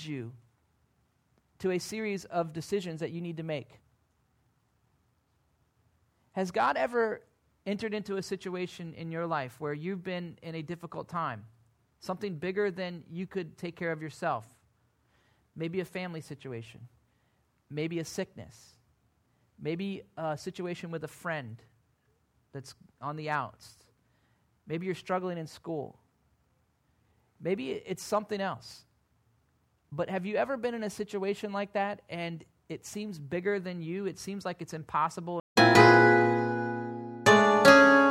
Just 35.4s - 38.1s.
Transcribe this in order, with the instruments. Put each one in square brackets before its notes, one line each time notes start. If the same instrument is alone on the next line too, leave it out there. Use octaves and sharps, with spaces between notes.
[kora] A#2 C4 E4 [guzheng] G#5
[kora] A#2 G#4 C5 [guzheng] B4
[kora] G#3 A3 D4 [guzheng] D5
[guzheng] C#4 G#4